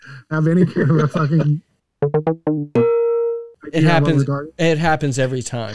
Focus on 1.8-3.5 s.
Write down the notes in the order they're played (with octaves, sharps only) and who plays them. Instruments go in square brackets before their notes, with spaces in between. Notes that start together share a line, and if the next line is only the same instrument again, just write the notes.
[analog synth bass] D3
D#3
E3
D#3
D3
[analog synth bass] B2 [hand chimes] A#4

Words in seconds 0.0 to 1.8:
have any kind of a fucking.